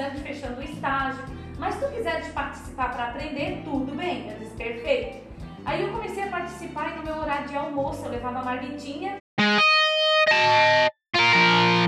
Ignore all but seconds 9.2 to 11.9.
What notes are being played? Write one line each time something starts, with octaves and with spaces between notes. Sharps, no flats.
G#3
D#5
D#5 A5
F4 A#4
F3 A#4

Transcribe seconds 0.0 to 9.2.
anos fechando o estágio, mas se tu quiseres participar para aprender, tudo bem. Eu disse: Perfeito. Aí eu comecei a participar e no meu horário de almoço eu levava a marmitinha,